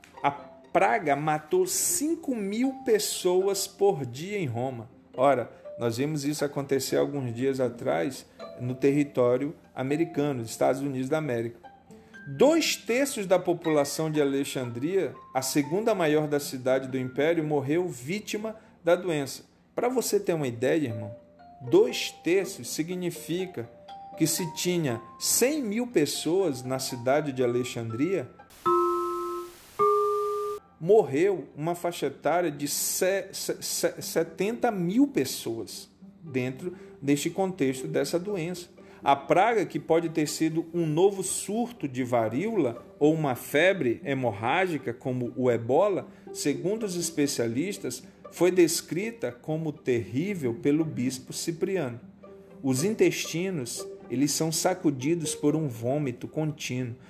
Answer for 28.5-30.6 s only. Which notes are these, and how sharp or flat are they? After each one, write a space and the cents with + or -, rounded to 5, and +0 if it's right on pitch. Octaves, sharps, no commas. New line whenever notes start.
F4 +5 C6 +10 E6 -25
G#4 +0 D6 +30